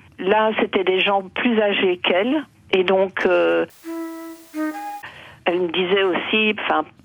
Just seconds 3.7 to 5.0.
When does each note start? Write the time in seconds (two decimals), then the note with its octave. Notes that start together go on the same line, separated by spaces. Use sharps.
3.85 E4
4.54 D#4
4.73 G#5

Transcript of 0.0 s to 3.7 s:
Là, c'était des gens plus âgés qu'elle, et donc